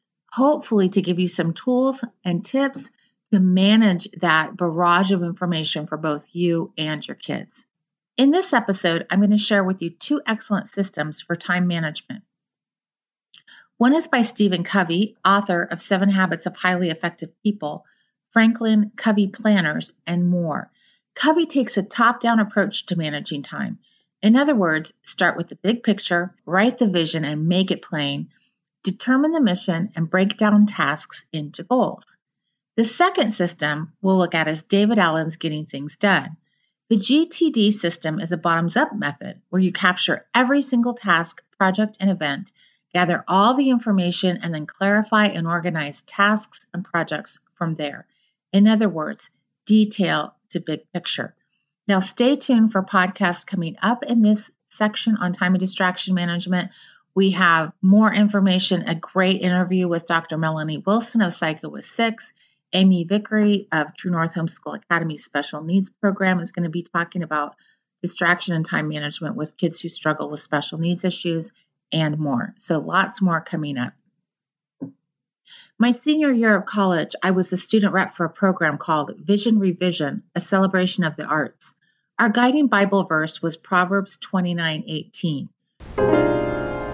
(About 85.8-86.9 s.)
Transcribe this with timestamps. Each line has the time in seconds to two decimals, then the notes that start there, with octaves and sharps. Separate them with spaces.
85.98 C2 B2 G#4 C5
86.08 D#4
86.13 D4 F4